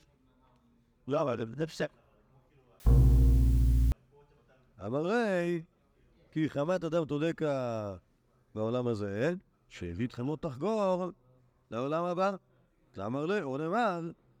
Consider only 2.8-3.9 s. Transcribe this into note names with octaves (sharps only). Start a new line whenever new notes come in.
A#1 C3